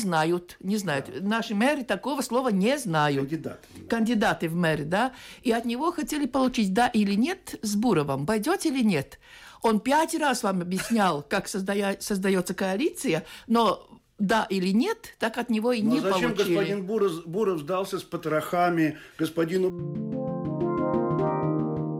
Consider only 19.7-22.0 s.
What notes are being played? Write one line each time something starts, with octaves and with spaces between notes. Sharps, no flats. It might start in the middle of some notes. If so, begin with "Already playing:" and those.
Already playing: F3 F4
D3
A3
C4
F3
D3 D#4
A3 F4
C4 D#4
A#3 F4
D#3
D#4 G4
D4
D#3
A#3
D#3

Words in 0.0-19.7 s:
знают, не знают. Да. Наши мэры такого слова не знают. Кандидаты. Кандидаты в мэры, да. И от него хотели получить да или нет с Буровым. Пойдете или нет? Он пять раз вам объяснял, как создая, создается коалиция, но да или нет, так от него и Но не зачем получили. господин Буров, Буров сдался с потрохами господину